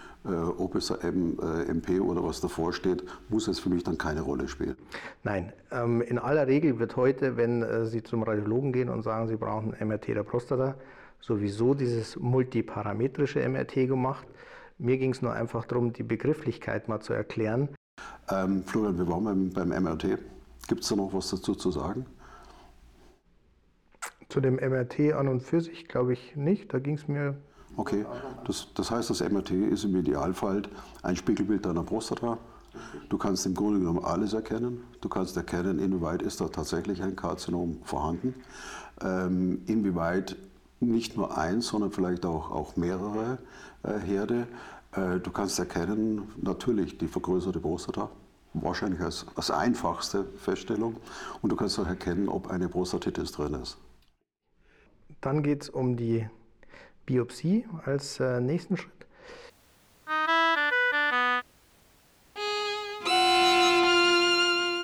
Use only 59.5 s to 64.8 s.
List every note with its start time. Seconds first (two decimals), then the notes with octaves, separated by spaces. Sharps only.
60.09 D#4
60.28 E4
60.56 D4
60.71 B4
60.93 D4
61.12 B3
62.37 G#4
63.06 F4 F#5 E6
63.85 F6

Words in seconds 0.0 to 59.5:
ob es ein äh, MP oder was davor steht, muss es für mich dann keine Rolle spielen. Nein, ähm, in aller Regel wird heute, wenn äh, Sie zum Radiologen gehen und sagen, Sie brauchen ein MRT der Prostata, sowieso dieses multiparametrische MRT gemacht. Mir ging es nur einfach darum, die Begrifflichkeit mal zu erklären. Ähm, Florian, wir waren beim, beim MRT. Gibt es da noch was dazu zu sagen? Zu dem MRT an und für sich glaube ich nicht. Da ging es mir. Okay, das, das heißt, das MRT ist im Idealfall ein Spiegelbild deiner Prostata. Du kannst im Grunde genommen alles erkennen. Du kannst erkennen, inwieweit ist da tatsächlich ein Karzinom vorhanden. Ähm, inwieweit nicht nur eins, sondern vielleicht auch, auch mehrere äh, Herde. Äh, du kannst erkennen, natürlich die vergrößerte Prostata, wahrscheinlich als, als einfachste Feststellung. Und du kannst auch erkennen, ob eine Prostatitis drin ist. Dann geht es um die Biopsie als äh, nächsten Schritt.